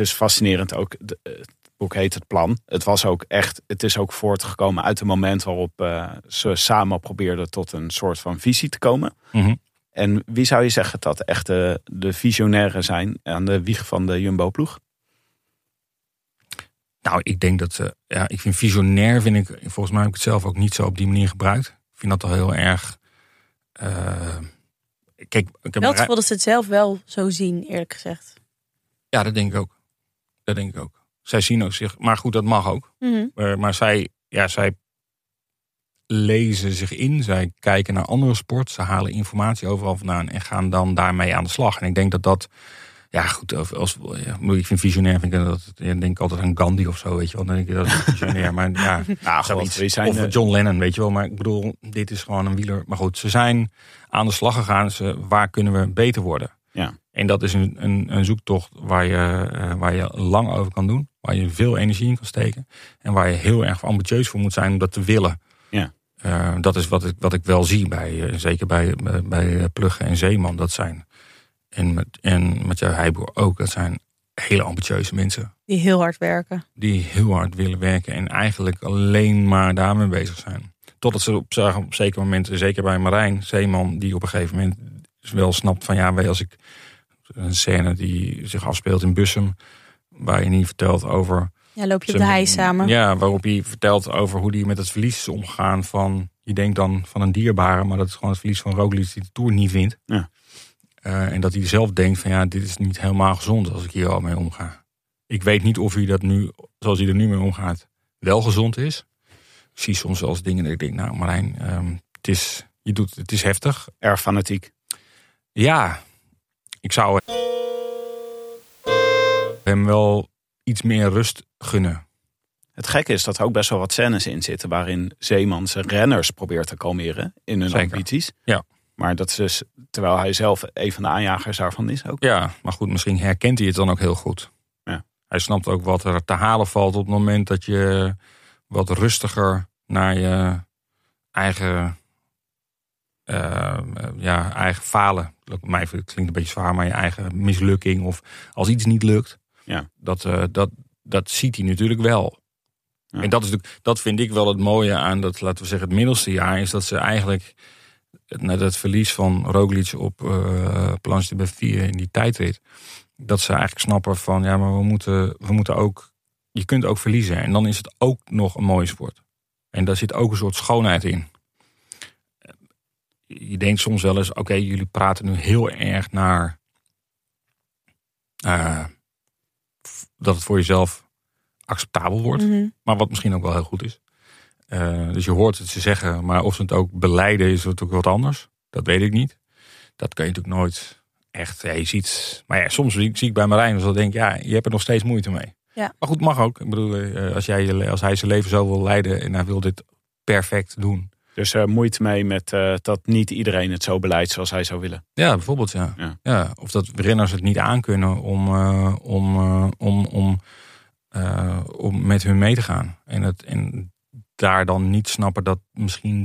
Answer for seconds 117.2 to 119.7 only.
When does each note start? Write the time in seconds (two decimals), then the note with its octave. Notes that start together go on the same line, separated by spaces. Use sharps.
117.28 A#3 A#4 B4
118.87 A2 D3 A#3 C5